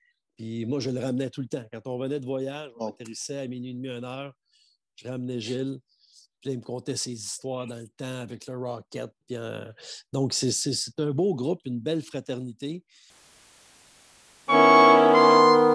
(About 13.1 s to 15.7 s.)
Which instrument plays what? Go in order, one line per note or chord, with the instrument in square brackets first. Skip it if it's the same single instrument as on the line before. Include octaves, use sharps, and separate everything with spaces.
[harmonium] D#3 B3 [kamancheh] C#4 E4 [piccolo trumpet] C#6
[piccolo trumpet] C6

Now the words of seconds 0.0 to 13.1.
Puis moi, je le ramenais tout le temps. Quand on venait de voyage, on atterrissait à minuit et demi, une heure. Je ramenais Gilles. Puis là, il me contait ses histoires dans le temps avec le Rocket. Euh, donc, c'est un beau groupe, une belle fraternité.